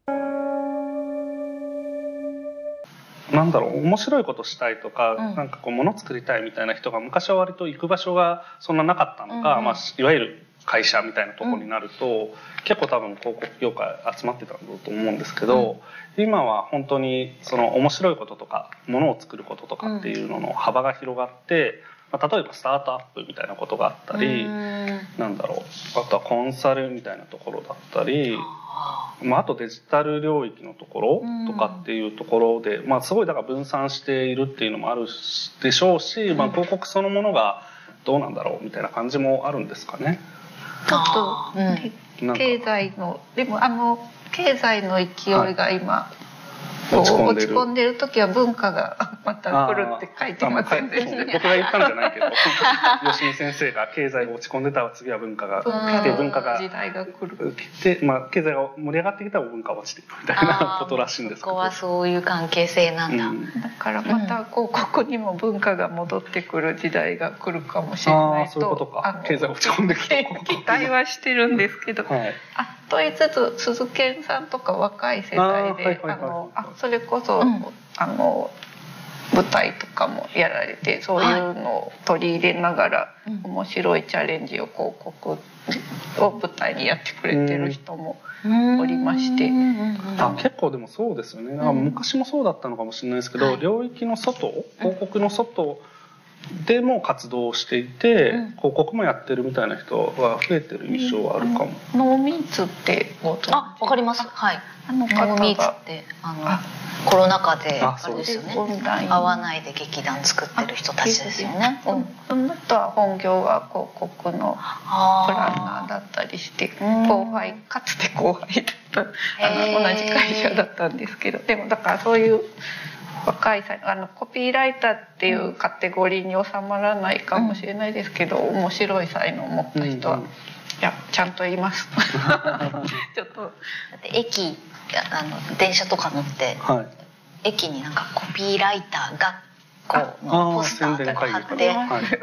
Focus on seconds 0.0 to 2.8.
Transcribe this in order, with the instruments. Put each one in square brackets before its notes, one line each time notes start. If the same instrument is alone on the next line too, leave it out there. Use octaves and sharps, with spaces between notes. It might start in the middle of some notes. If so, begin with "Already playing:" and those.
[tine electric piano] C#4 [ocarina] D5